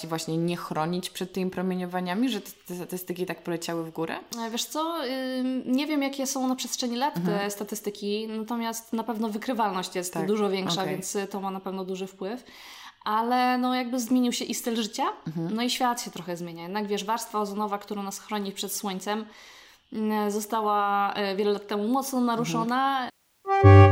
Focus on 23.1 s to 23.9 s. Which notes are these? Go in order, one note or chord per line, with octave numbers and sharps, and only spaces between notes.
G4
G2 G4 C#5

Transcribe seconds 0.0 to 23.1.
i właśnie nie chronić przed tymi promieniowaniami, że te statystyki tak poleciały w górę? E, Wiesz co, nie wiem jakie są na przestrzeni lat te statystyki, natomiast na pewno wykrywalność jest Tak, dużo większa, okej. więc to ma na pewno duży wpływ. Ale no jakby zmienił się i styl życia, no i świat się trochę zmienia. Jednak wiesz, warstwa ozonowa, która nas chroni przed słońcem, mm, została e, wiele lat temu mocno naruszona.